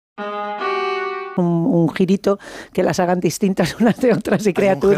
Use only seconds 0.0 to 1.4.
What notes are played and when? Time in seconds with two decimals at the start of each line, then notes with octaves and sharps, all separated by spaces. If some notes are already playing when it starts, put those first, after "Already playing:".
0.18 G#3
0.58 F#4 G4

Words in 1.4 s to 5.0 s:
un, un girito que las hagan distintas unas de otras y Hay un criatura.